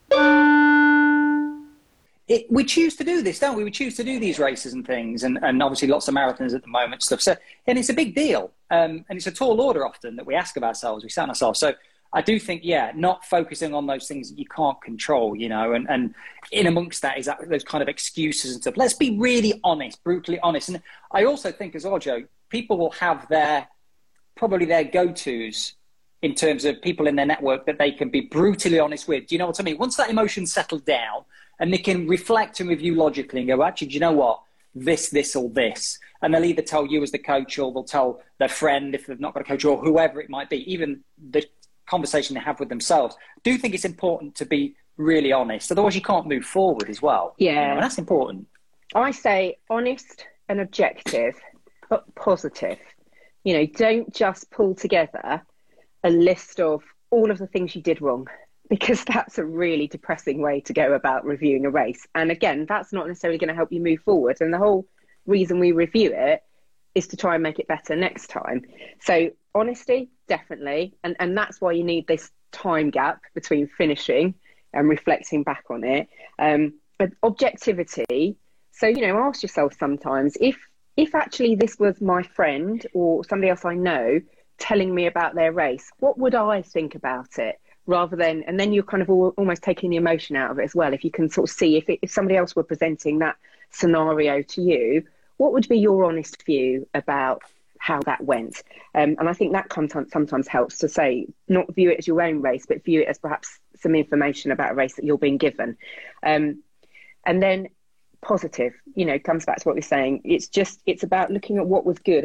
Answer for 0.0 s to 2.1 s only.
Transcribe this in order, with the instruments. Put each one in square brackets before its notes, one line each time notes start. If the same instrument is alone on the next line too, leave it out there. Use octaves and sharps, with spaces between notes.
[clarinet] D4 [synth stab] C#5 D6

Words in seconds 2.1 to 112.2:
it, we choose to do this, don't we? We choose to do these races and things, and, and obviously lots of marathons at the moment, stuff. So, and it's a big deal, um, and it's a tall order often that we ask of ourselves, we set ourselves. So, I do think, yeah, not focusing on those things that you can't control, you know, and, and in amongst that is that those kind of excuses and stuff. Let's be really honest, brutally honest. And I also think as well, Joe, people will have their probably their go-tos in terms of people in their network that they can be brutally honest with. Do you know what I mean? Once that emotion's settled down and they can reflect and review logically and go, actually, do you know what? This, this, or this. And they'll either tell you as the coach or they'll tell their friend if they've not got a coach or whoever it might be, even the conversation they have with themselves. I do think it's important to be really honest. Otherwise, you can't move forward as well. You Yeah. know, and that's important. I say honest and objective, but positive. You know, don't just pull together a list of all of the things you did wrong because that's a really depressing way to go about reviewing a race. And again, that's not necessarily going to help you move forward. And the whole reason we review it is to try and make it better next time. So honesty, definitely. And and that's why you need this time gap between finishing and reflecting back on it. Um, but objectivity. So you know, ask yourself sometimes if if actually this was my friend or somebody else I know telling me about their race, what would I think about it? Rather than, and then you're kind of al- almost taking the emotion out of it as well. If you can sort of see if, it, if somebody else were presenting that scenario to you, what would be your honest view about how that went? Um, and I think that sometimes, sometimes helps to say, not view it as your own race, but view it as perhaps some information about a race that you're being given. Um, and then positive, you know, comes back to what we're saying. It's just, it's about looking at what was good.